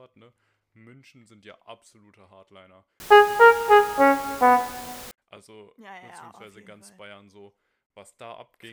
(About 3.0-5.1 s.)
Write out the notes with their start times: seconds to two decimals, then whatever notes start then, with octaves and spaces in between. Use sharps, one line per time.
3.11 G#4
3.40 A#4
3.70 G#4
3.99 C#4
4.42 B3